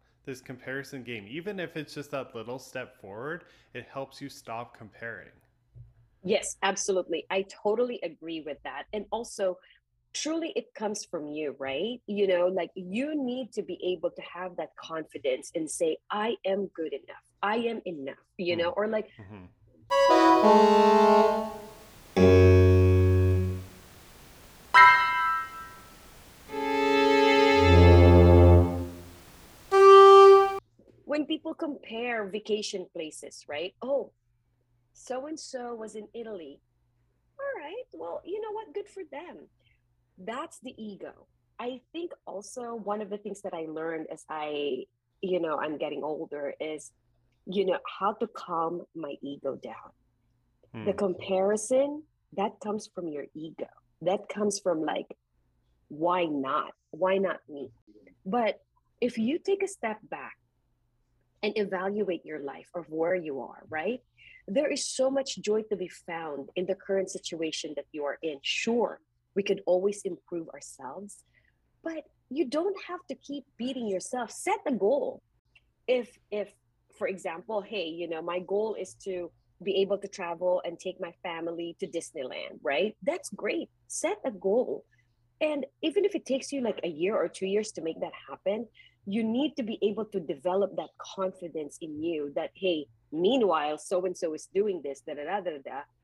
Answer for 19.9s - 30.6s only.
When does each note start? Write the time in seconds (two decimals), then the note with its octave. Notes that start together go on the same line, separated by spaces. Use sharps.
19.91 C#5 B5
20.09 E4 F#4 B4 D#5
20.42 G#3 A3
22.17 F#2
24.74 B5 E6 G6 A#6 C7
26.52 C#4 G#4 A4
27.54 F2
29.73 G4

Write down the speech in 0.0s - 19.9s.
this comparison game. Even if it's just that little step forward, it helps you stop comparing. Yes, absolutely. I totally agree with that. And also, truly it comes from you, right? You know, like you need to be able to have that confidence and say, I am good enough. I am enough, you mm-hmm. know, or like mm-hmm.